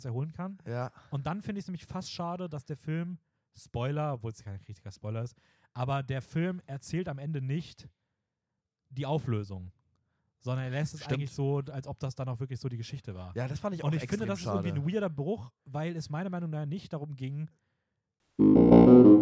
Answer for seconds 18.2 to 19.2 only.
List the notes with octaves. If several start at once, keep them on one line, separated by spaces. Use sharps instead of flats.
G#1
A#1
A#1
B2
G#2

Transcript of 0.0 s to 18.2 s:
erholen kann. Ja, Und dann finde ich es nämlich fast schade, dass der Film, Spoiler, obwohl es kein richtiger Spoiler ist, aber der Film erzählt am Ende nicht die Auflösung, sondern er lässt es Stimmt. eigentlich so, als ob das dann auch wirklich so die Geschichte war. ja, das fand ich auch Und ich finde, das schade. ist irgendwie ein weirder Bruch, weil es meiner Meinung nach nicht darum ging,